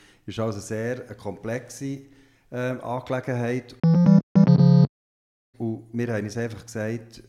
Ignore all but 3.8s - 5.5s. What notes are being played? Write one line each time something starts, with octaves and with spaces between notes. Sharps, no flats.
E3
F3
E3 G3
E3 G3
C#3 F3
C#3 F3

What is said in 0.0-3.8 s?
ist also sehr komplexe äh, Angelegenheit